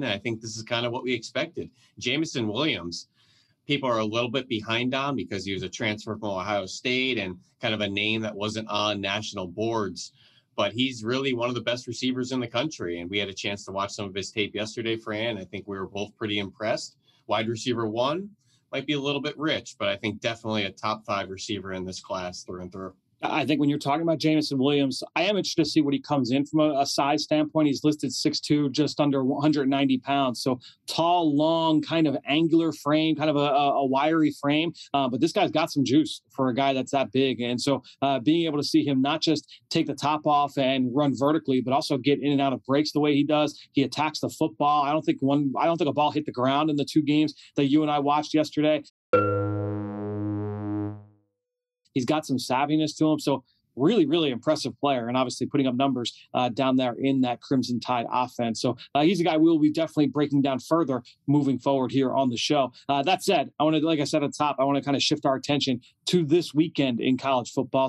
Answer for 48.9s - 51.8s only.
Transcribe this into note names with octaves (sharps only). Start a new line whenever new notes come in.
G#2 B4